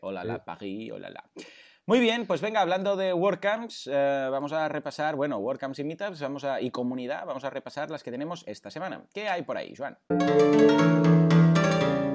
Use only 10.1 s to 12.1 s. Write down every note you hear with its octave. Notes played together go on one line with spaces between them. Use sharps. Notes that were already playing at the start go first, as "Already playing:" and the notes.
Already playing: G2 F3 A4
C#5
D3
D5
A3
C#5
A#4
E3 C#5
E2
E2
G3 D5
C#5
D5
C#3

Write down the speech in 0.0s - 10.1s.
Hola, la, Paris, hola, la. Muy bien, pues venga, hablando de WordCamps, eh, vamos a repasar, bueno, WordCamps y Meetups vamos a, y comunidad, vamos a repasar las que tenemos esta semana. ¿Qué hay por ahí, Joan?